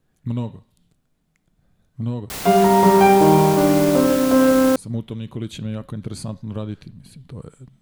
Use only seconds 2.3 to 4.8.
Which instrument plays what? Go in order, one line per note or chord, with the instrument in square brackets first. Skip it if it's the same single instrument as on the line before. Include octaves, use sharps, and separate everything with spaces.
[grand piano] G3 F5
A#5
G3 A#5
G5
D#3
D4
C4
C4